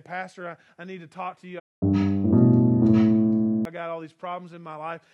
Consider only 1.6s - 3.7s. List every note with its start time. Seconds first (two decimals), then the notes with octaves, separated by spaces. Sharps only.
1.82 G2
2.24 A2
2.33 B2
2.82 A2